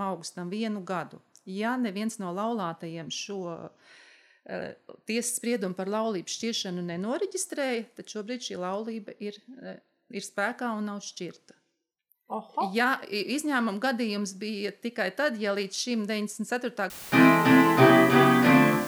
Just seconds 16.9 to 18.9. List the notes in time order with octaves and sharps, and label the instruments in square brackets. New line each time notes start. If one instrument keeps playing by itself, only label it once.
[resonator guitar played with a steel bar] E3 G#3 C4 E4 A4
E3 G#3 C4 E4 A4
C#3 F#3 B3 E4 G4
C#3 F#3 B3 E4 G4
D3 F3 A3 C4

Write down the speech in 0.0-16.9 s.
augustam vienu gadu ja neviens no laulātajiem šo uh, tiesas spriedumu par laulības šķiršanu nenoriģistrēja, tad šobrīd šī laulība ir, uh, ir spēkā un nav šķirta. Oho. Ja izņēmuma gadījums bija tikai tad, ja līdz šim 94.